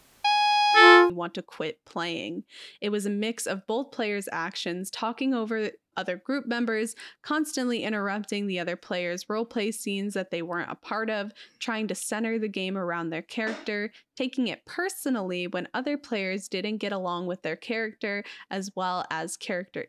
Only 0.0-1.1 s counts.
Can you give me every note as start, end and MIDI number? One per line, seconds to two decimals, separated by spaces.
0.25 1.07 80
0.75 1.06 65
0.75 0.98 69